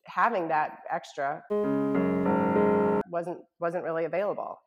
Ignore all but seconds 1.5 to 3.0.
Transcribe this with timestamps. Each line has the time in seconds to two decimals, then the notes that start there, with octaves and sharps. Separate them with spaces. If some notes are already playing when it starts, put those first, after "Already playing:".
Already playing: G#3
1.64 C#3
1.95 F#2
2.25 G#1
2.55 G#3